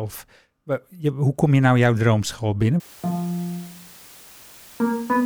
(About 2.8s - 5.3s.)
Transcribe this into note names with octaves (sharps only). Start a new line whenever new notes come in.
F3
A#3
B3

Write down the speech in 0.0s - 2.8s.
Of, hoe kom je nou jouw droomschool binnen?